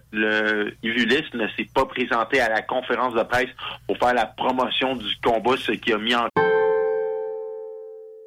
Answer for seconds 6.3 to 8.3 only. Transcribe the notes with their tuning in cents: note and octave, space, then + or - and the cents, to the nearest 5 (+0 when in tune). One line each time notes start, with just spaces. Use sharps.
A4 +0 C5 +0 G5 +0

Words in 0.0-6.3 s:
le Ulysse ne s'est pas présenté à la conférence de presse pour faire la promotion du combat, ce qui a mis en